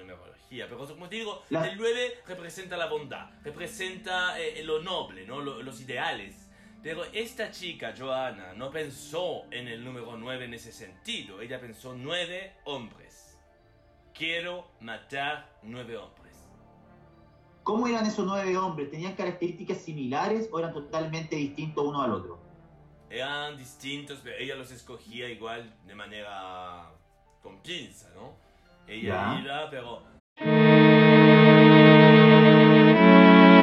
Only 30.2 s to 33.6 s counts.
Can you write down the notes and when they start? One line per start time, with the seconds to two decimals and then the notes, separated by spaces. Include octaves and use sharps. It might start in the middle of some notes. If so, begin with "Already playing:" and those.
30.44 D#3 A3 D#4
32.99 F#3 A3 C#4 E4